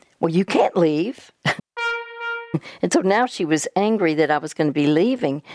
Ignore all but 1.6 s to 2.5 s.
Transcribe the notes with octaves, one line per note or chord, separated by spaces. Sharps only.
A#4
A#4